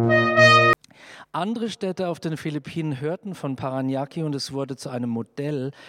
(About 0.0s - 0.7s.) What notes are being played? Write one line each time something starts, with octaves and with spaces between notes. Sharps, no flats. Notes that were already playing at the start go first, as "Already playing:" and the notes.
Already playing: A#2
D#5
A#2 D#5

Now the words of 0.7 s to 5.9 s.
Andere Städte auf den Philippinen hörten von Paranaque und es wurde zu einem Modell